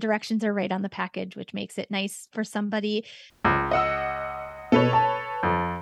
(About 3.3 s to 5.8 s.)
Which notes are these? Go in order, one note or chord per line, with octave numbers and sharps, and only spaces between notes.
C#2
D#5 F#5 E6
B2 A4 B4 C#5
A5
F2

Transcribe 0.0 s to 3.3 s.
directions are right on the package, which makes it nice for somebody,